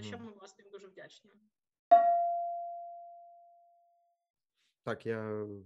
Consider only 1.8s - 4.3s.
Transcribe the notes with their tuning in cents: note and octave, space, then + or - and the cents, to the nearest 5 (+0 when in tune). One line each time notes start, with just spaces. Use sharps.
F5 -20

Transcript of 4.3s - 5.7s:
Так, я